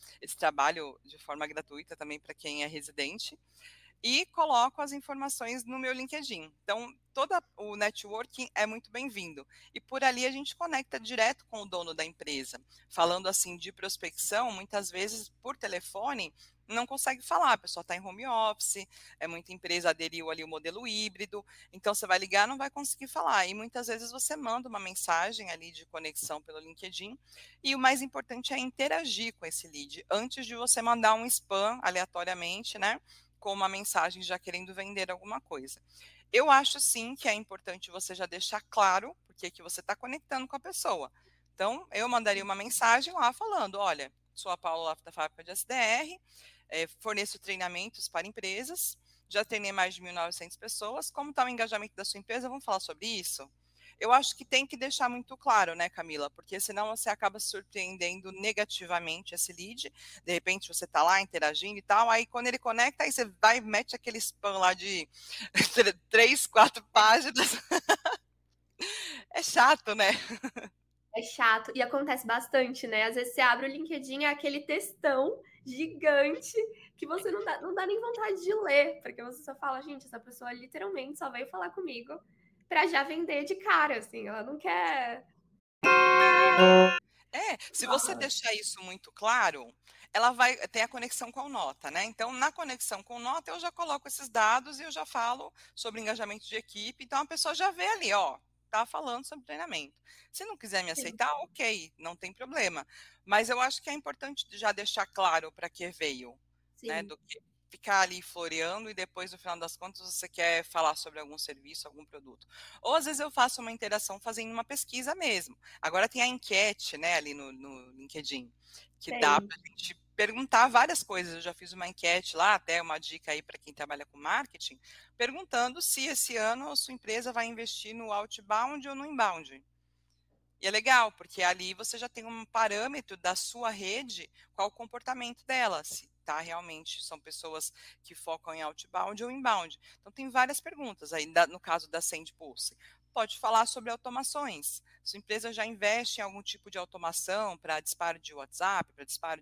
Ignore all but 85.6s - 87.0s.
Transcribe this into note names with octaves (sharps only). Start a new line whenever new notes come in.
F#4 C5 F6 D#7 E7
F6 A6 D#7
F#3 F#6 F7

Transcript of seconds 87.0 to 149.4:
É, se você deixar isso muito claro, ela vai ter a conexão com nota, né? Então, na conexão com nota, eu já coloco esses dados e eu já falo sobre engajamento de equipe. Então, a pessoa já vê ali, ó, tá falando sobre treinamento. Se não quiser me aceitar, Sim. ok, não tem problema. Mas eu acho que é importante já deixar claro para que veio, né? Sim. né? Do que ficar ali floreando e depois, no final das contas, você quer falar sobre algum serviço, algum produto. Ou às vezes eu faço uma interação fazendo uma pesquisa mesmo. Agora tem a enquete, né, ali no, no LinkedIn, que Sim. dá para a gente perguntar várias coisas. Eu já fiz uma enquete lá, até uma dica aí para quem trabalha com marketing, perguntando se esse ano a sua empresa vai investir no outbound ou no inbound. E é legal, porque ali você já tem um parâmetro da sua rede, qual o comportamento dela, se tá realmente são pessoas que focam em outbound ou inbound. Então tem várias perguntas aí no caso da Send Pulse. Pode falar sobre automações. Sua empresa já investe em algum tipo de automação para disparo de WhatsApp, para disparo